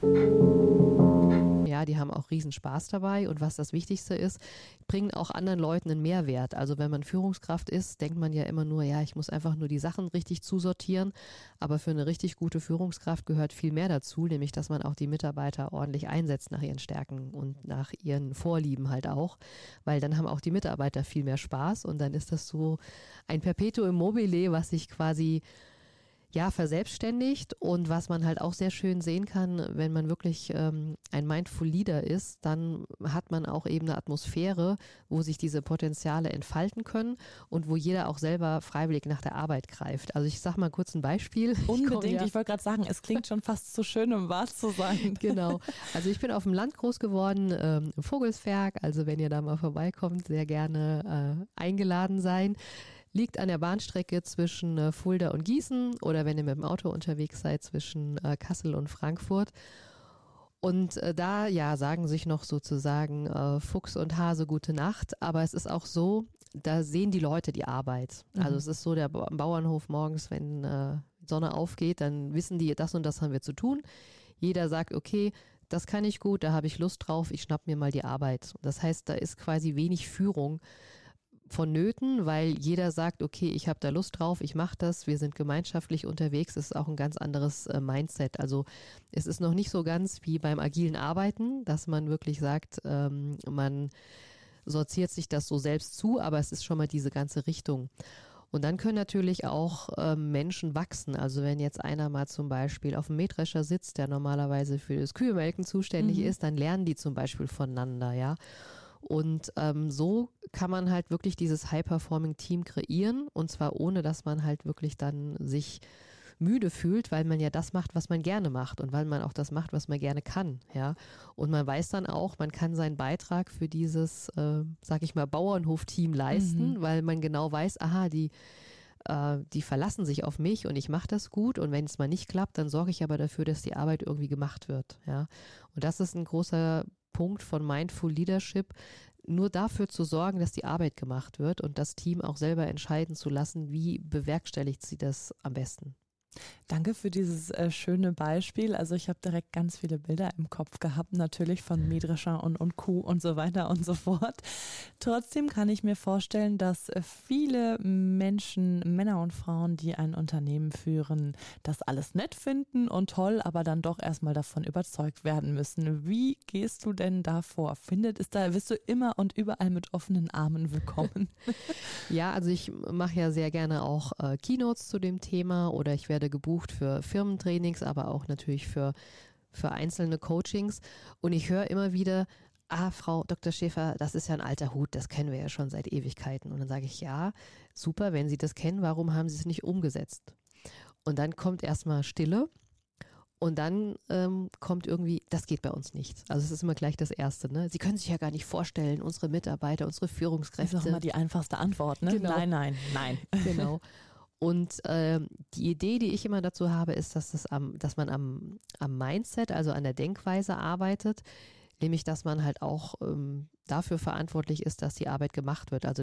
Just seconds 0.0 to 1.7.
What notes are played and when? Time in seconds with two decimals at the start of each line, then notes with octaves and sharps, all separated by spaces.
0.02 F#1 A4
0.22 G#3
0.32 A4
0.41 F2
0.60 F#1 G#4
0.80 F2
0.99 F2
1.18 F3
1.37 F3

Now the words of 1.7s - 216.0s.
Ja, die haben auch riesen Spaß dabei. Und was das Wichtigste ist, bringen auch anderen Leuten einen Mehrwert. Also wenn man Führungskraft ist, denkt man ja immer nur, ja, ich muss einfach nur die Sachen richtig zusortieren. Aber für eine richtig gute Führungskraft gehört viel mehr dazu, nämlich dass man auch die Mitarbeiter ordentlich einsetzt nach ihren Stärken und nach ihren Vorlieben halt auch. Weil dann haben auch die Mitarbeiter viel mehr Spaß und dann ist das so ein Perpetuum mobile, was sich quasi ja, verselbstständigt und was man halt auch sehr schön sehen kann, wenn man wirklich ähm, ein Mindful Leader ist, dann hat man auch eben eine Atmosphäre, wo sich diese Potenziale entfalten können und wo jeder auch selber freiwillig nach der Arbeit greift. Also ich sag mal kurz ein Beispiel. Unbedingt, ich, ich wollte gerade sagen, es klingt schon fast zu schön, um wahr zu sein. Genau. Also ich bin auf dem Land groß geworden, ähm, im Vogelsberg, also wenn ihr da mal vorbeikommt, sehr gerne äh, eingeladen sein liegt an der Bahnstrecke zwischen äh, Fulda und Gießen oder wenn ihr mit dem Auto unterwegs seid zwischen äh, Kassel und Frankfurt. Und äh, da, ja, sagen sich noch sozusagen äh, Fuchs und Hase gute Nacht. Aber es ist auch so, da sehen die Leute die Arbeit. Mhm. Also es ist so, der ba Bauernhof morgens, wenn äh, Sonne aufgeht, dann wissen die, das und das haben wir zu tun. Jeder sagt, okay, das kann ich gut, da habe ich Lust drauf, ich schnapp mir mal die Arbeit. Das heißt, da ist quasi wenig Führung, vonnöten, weil jeder sagt, okay, ich habe da Lust drauf, ich mache das, wir sind gemeinschaftlich unterwegs, das ist auch ein ganz anderes äh, Mindset. Also es ist noch nicht so ganz wie beim agilen Arbeiten, dass man wirklich sagt, ähm, man sortiert sich das so selbst zu, aber es ist schon mal diese ganze Richtung. Und dann können natürlich auch äh, Menschen wachsen. Also wenn jetzt einer mal zum Beispiel auf dem Mähdrescher sitzt, der normalerweise für das Kühemelken zuständig mhm. ist, dann lernen die zum Beispiel voneinander, ja. Und ähm, so kann man halt wirklich dieses High-Performing-Team kreieren und zwar ohne, dass man halt wirklich dann sich müde fühlt, weil man ja das macht, was man gerne macht und weil man auch das macht, was man gerne kann, ja. Und man weiß dann auch, man kann seinen Beitrag für dieses, äh, sag ich mal, Bauernhof-Team leisten, mhm. weil man genau weiß, aha, die äh, die verlassen sich auf mich und ich mache das gut und wenn es mal nicht klappt, dann sorge ich aber dafür, dass die Arbeit irgendwie gemacht wird, ja. Und das ist ein großer Punkt von Mindful Leadership, nur dafür zu sorgen, dass die Arbeit gemacht wird und das Team auch selber entscheiden zu lassen, wie bewerkstelligt sie das am besten. Danke für dieses äh, schöne Beispiel. Also ich habe direkt ganz viele Bilder im Kopf gehabt, natürlich von Mähdrescher und, und Kuh und so weiter und so fort. Trotzdem kann ich mir vorstellen, dass äh, viele Menschen, Männer und Frauen, die ein Unternehmen führen, das alles nett finden und toll, aber dann doch erstmal davon überzeugt werden müssen. Wie gehst du denn da vor? Findet es da, wirst du immer und überall mit offenen Armen willkommen? ja, also ich mache ja sehr gerne auch äh, Keynotes zu dem Thema oder ich werde werde gebucht für Firmentrainings, aber auch natürlich für für einzelne Coachings und ich höre immer wieder, ah, Frau Dr. Schäfer, das ist ja ein alter Hut, das kennen wir ja schon seit Ewigkeiten. Und dann sage ich, ja, super, wenn Sie das kennen, warum haben Sie es nicht umgesetzt? Und dann kommt erstmal Stille und dann ähm, kommt irgendwie, das geht bei uns nicht. Also es ist immer gleich das Erste. Ne? Sie können sich ja gar nicht vorstellen, unsere Mitarbeiter, unsere Führungskräfte. Das ist auch immer die einfachste Antwort. Ne? Genau. Nein, nein, nein. Genau. Und äh, die Idee, die ich immer dazu habe, ist, dass, das am, dass man am, am Mindset, also an der Denkweise arbeitet, nämlich dass man halt auch ähm, dafür verantwortlich ist, dass die Arbeit gemacht wird, also